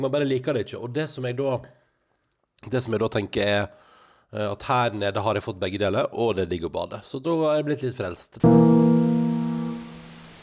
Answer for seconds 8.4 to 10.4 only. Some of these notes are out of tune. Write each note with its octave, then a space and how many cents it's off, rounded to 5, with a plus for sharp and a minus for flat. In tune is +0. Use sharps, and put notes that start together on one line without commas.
E3 +0 A#3 +0